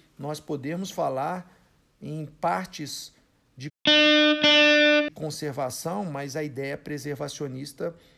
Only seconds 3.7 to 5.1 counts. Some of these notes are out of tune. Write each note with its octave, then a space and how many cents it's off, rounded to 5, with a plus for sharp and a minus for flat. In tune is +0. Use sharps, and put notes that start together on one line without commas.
D4 +45
D4 +25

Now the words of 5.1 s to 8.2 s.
conservação, mas a ideia preservacionista